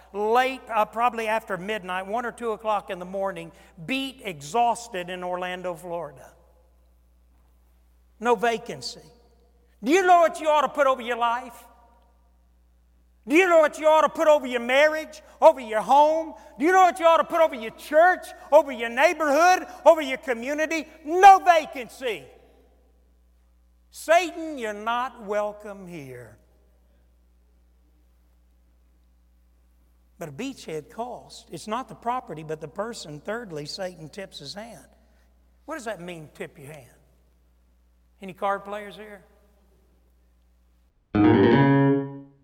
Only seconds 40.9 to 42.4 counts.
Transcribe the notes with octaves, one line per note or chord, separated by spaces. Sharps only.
G#2
A#2
G2
A#2
C#3